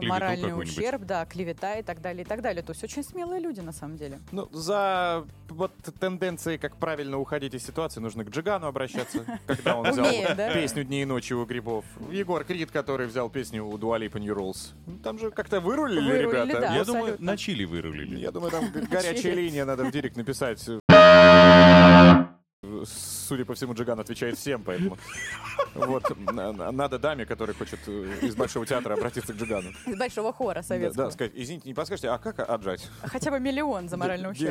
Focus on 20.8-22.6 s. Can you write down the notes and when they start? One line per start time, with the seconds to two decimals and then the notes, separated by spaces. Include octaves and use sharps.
20.90 F2 D#5